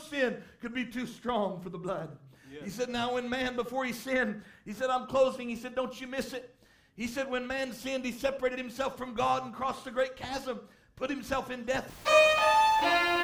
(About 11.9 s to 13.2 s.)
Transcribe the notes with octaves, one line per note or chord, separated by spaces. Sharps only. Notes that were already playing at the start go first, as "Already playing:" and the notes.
D#5
A5
F4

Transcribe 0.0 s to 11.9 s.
sin could be too strong for the blood. Yes. He said, Now, when man, before he sinned, he said, I'm closing. He said, Don't you miss it. He said, When man sinned, he separated himself from God and crossed the great chasm, put himself in death